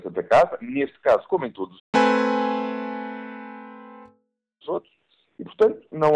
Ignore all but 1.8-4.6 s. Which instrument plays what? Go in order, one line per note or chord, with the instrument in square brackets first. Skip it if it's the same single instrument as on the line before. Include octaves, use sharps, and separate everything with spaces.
[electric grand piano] A3 C4 B4 G#5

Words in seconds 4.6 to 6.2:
os outros, e portanto não